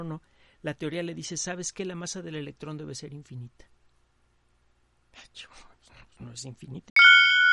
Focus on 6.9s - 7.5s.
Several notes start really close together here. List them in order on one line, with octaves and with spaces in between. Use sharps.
C#7 F6 G7 F#6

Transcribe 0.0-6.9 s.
o no, la teoría le dice, ¿sabes que La masa del electrón debe ser infinita. No es infinita,